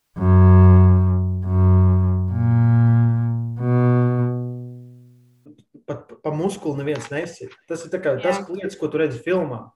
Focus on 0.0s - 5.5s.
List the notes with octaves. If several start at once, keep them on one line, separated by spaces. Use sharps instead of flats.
F#2
F#2
A#2
B2